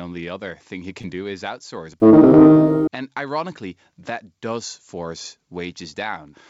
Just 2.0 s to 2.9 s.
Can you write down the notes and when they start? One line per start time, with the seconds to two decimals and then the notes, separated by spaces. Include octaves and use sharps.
2.02 A2
2.12 D#3
2.23 C3
2.33 D#3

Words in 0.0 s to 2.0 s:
only other thing you can do is outsource.